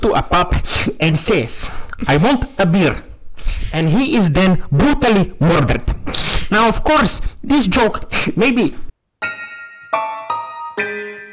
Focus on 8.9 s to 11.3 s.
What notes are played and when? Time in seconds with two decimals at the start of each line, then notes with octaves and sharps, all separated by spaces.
9.22 F6 A#6 C#7 D#7 E7
9.93 E5 A5 C#6 D7
10.30 A#5 D#6
10.77 G#3 G6 A6 B6 D7 D#7